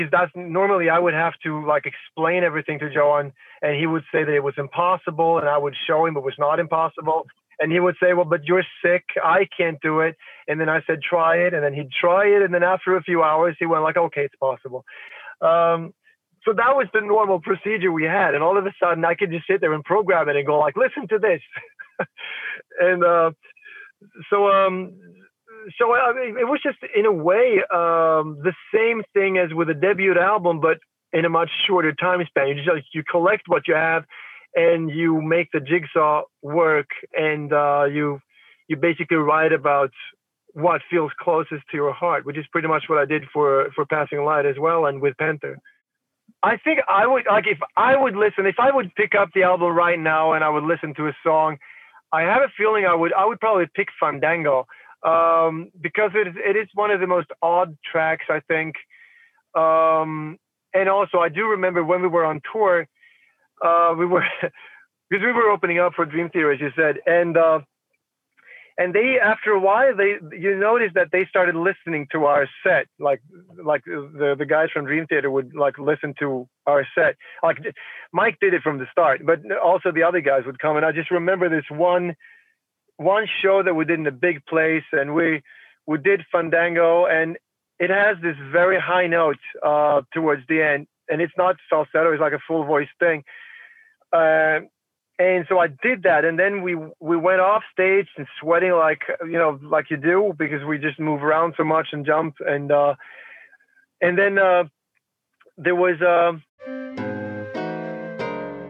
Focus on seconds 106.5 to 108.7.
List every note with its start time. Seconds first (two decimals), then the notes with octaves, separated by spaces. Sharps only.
106.61 C4 C5 D5
106.97 G#2 B2 G#4 C5
107.55 E3 A3 D#4 F#4 B4
108.19 C#2 F#3 G#3 D4 A#4